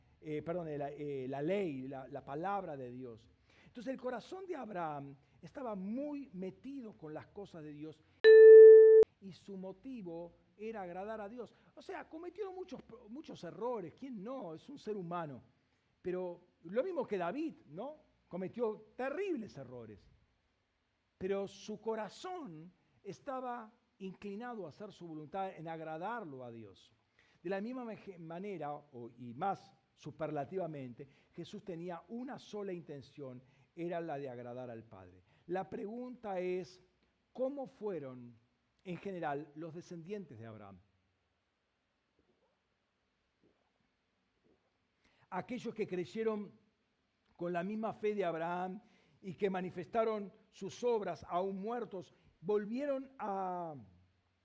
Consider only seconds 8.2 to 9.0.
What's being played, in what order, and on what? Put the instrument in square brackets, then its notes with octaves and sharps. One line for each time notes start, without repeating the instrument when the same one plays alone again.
[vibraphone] A4